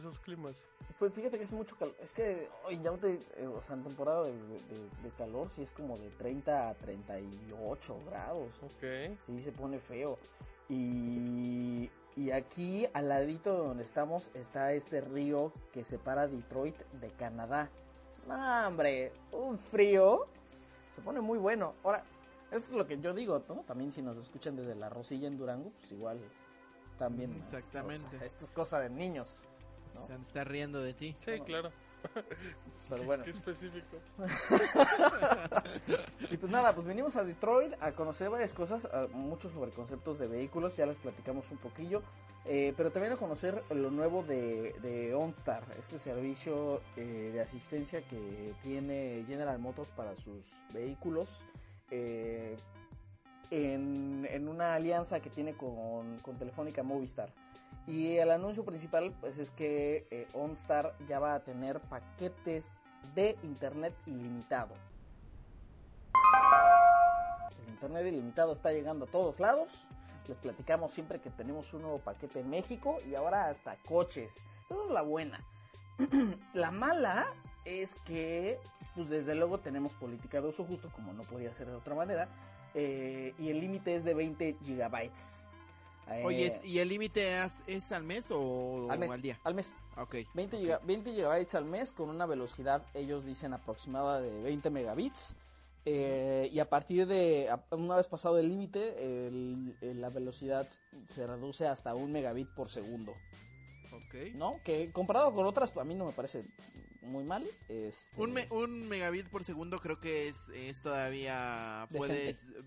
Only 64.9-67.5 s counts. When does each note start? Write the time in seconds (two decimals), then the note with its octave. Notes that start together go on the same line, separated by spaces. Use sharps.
66.15 C6
66.24 D#6
66.34 G5
66.43 C#6
66.52 F5